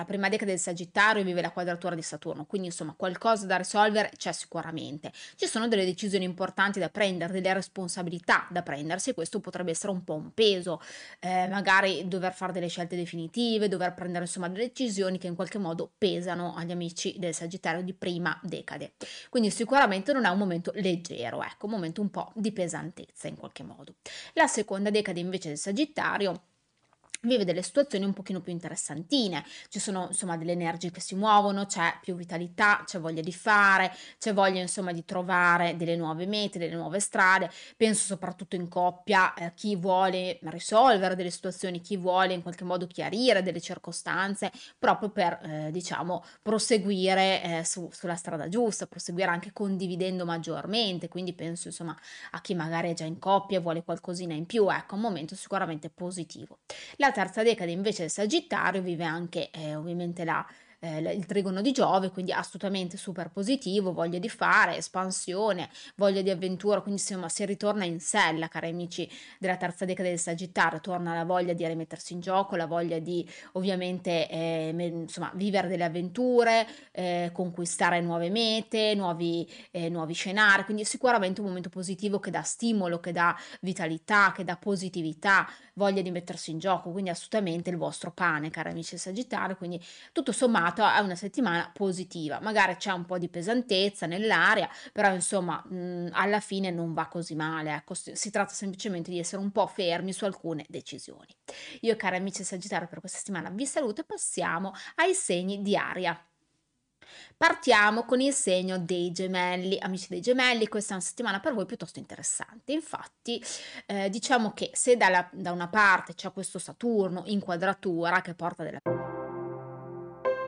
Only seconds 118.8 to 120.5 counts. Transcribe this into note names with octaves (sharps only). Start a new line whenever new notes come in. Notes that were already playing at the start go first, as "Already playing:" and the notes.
C2 C3 F3 C5
C5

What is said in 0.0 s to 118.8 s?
prima decade del Sagittario vive la quadratura di Saturno, quindi insomma qualcosa da risolvere c'è sicuramente. Ci sono delle decisioni importanti da prendere, delle responsabilità da prendersi e questo potrebbe essere un po' un peso, eh, magari dover fare delle scelte definitive, dover prendere insomma delle decisioni che in qualche modo pesano agli amici del Sagittario di prima decade. Quindi sicuramente non è un momento leggero, ecco, un momento un po' di pesantezza in qualche modo. La seconda decade invece del Sagittario vive delle situazioni un pochino più interessantine, ci sono insomma delle energie che si muovono, c'è più vitalità, c'è voglia di fare, c'è voglia insomma di trovare delle nuove mete, delle nuove strade, penso soprattutto in coppia, eh, chi vuole risolvere delle situazioni, chi vuole in qualche modo chiarire delle circostanze proprio per eh, diciamo proseguire eh, su, sulla strada giusta, proseguire anche condividendo maggiormente, quindi penso insomma a chi magari è già in coppia e vuole qualcosina in più, ecco un momento sicuramente positivo. La terza decade invece del Sagittario vive anche eh, ovviamente la eh, il trigono di Giove, quindi assolutamente super positivo, voglia di fare, espansione, voglia di avventura, quindi insomma si ritorna in sella, cari amici della terza decade del Sagittario, torna la voglia di rimettersi in gioco, la voglia di ovviamente eh, insomma vivere delle avventure, eh, conquistare nuove mete, nuovi, eh, nuovi scenari, quindi sicuramente un momento positivo che dà stimolo, che dà vitalità, che dà positività, voglia di mettersi in gioco, quindi assolutamente il vostro pane, cari amici del Sagittario, quindi tutto sommato sommato è una settimana positiva, magari c'è un po' di pesantezza nell'aria, però insomma mh, alla fine non va così male, ecco, si tratta semplicemente di essere un po' fermi su alcune decisioni. Io cari amici Sagittario per questa settimana vi saluto e passiamo ai segni di aria. Partiamo con il segno dei gemelli. Amici dei gemelli, questa è una settimana per voi piuttosto interessante. Infatti, eh, diciamo che se dalla, da una parte c'è questo Saturno in quadratura che porta della